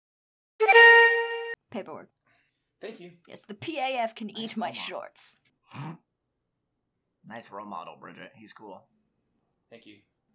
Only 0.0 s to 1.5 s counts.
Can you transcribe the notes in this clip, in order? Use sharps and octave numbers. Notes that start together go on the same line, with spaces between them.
A4
G5
A#4